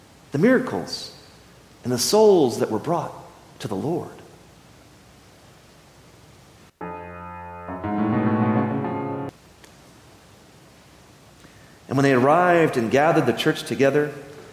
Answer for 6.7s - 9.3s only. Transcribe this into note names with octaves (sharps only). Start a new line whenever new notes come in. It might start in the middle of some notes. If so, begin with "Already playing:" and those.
F2
F#2
G#2
A2
B2
A2
B2
C#3
C#3
F3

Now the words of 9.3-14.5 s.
And when they arrived and gathered the church together,